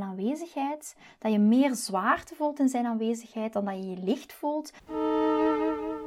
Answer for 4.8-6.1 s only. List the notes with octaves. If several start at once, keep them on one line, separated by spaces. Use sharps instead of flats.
D#4 A4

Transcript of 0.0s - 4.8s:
aanwezigheid, dat je meer zwaarte voelt in zijn aanwezigheid dan dat je je licht voelt,